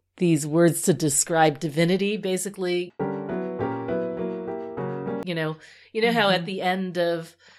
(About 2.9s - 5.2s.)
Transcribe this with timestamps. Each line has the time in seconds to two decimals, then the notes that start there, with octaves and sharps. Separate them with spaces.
2.99 D3 G3 C#4 G4 A#4
3.29 F#3 B3 E4 B4
3.59 A#2 A#3 C#4 G4 A#4
3.88 F#3 B3 E4 B4
4.17 F#3 A#3 E4
4.47 A#3 E4 G4
4.77 C#3 F#3 A#3 C#4 F#4
5.06 G3 A#3 C#4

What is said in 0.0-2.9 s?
these words to describe divinity, basically.